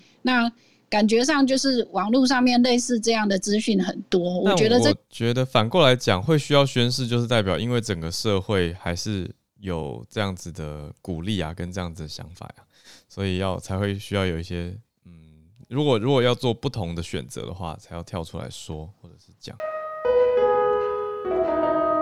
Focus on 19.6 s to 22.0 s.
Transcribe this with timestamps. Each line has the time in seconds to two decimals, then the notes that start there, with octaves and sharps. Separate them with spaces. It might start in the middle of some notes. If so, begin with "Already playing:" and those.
Already playing: D#5
20.05 B4
20.37 G#4
21.25 F#4
21.31 E4
21.48 D#4
21.63 D#4